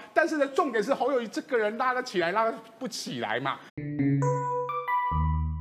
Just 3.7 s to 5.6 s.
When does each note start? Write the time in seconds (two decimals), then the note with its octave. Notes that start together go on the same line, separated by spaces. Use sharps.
3.78 D3
3.99 C#3
4.22 B4
4.69 D6
4.88 B5
5.12 D#2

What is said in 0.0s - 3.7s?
但是呢，重点是侯友谊这个人拉得起来，拉不起来嘛。